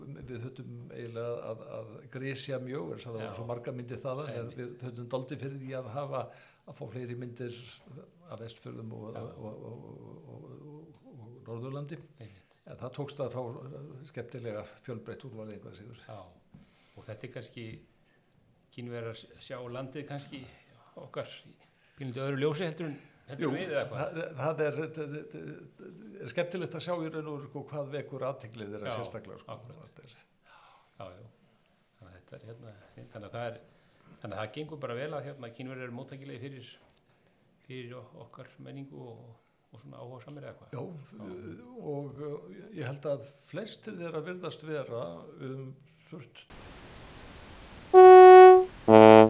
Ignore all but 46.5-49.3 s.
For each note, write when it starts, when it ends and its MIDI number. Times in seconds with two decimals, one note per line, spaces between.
47.95 48.59 66
48.88 49.22 45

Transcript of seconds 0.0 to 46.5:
við þurftum eiginlega að, að grísja mjög, þess að það voru svo marga myndir þaðan, en við þurftum doldi fyrir því að hafa að fá fleiri myndir af vestfjörðum og, og, og, og, og, og Norðurlandi. En það tókst að fá skemmtilega fjölbreytt úrval einhvað síður. Já, og þetta er kannski kynverðar sjá landið kannski okkar pínlítið öðru ljósi heldur en hvað. það, það er, er skemmtilegt að sjá í raun og sko, hvað vekur aðteglið þeirra sérstaklega. Sko. Þetta er- Já, já, þetta er hérna, þannig að það er, þannig að það gengur bara vel að hérna kynverðar eru móttækilegi fyrir, fyrir okkar menningu og, og svona áhuga samir eða hvað. Já, og uh, ég held að flestir þeirra virðast vera um þurft